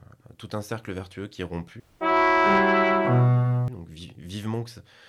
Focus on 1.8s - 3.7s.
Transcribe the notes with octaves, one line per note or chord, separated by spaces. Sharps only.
F#3 E4
G3
B2